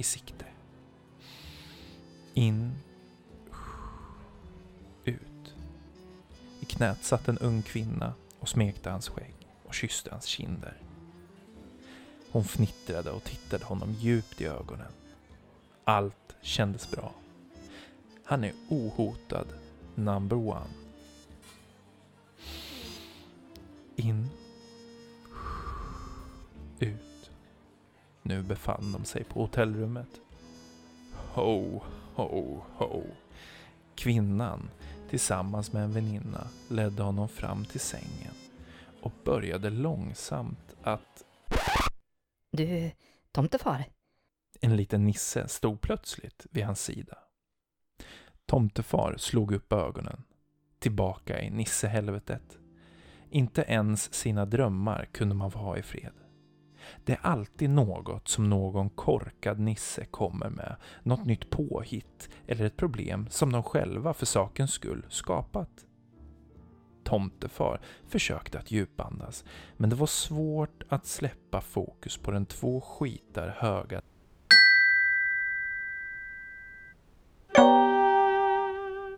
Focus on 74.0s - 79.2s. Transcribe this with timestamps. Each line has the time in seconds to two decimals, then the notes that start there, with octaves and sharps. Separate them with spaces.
74.51 G6 B6
77.55 B3 G4 C#5 D5 G5 A#5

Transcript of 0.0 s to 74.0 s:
sikte. In, knät satt en ung kvinna och smekte hans skägg och kysste hans kinder. Hon fnittrade och tittade honom djupt i ögonen. Allt kändes bra. Han är ohotad, number one. In. Ut. Nu befann de sig på hotellrummet. Ho, ho, ho. Kvinnan, tillsammans med en väninna, ledde honom fram till sängen och började långsamt att... Du, tomtefar? En liten nisse stod plötsligt vid hans sida. Tomtefar slog upp ögonen. Tillbaka i nissehelvetet. Inte ens sina drömmar kunde man få ha i fred. Det är alltid något som någon korkad nisse kommer med, något nytt påhitt eller ett problem som de själva för sakens skull skapat. Tomtefar försökte att djupandas, men det var svårt att släppa fokus på den två skitar höga